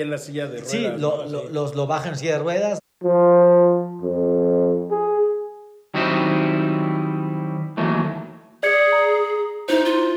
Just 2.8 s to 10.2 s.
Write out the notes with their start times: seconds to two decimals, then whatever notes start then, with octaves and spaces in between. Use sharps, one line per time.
3.03 F3
4.02 F2
4.90 G#4
5.94 D#3 F#3 G3 C4 D#4 E4
7.77 D#2 E3 F#3 A3
8.63 G#4 D5 G#6 C#7
8.92 A#5
9.69 D#4 E4 C5
9.85 F4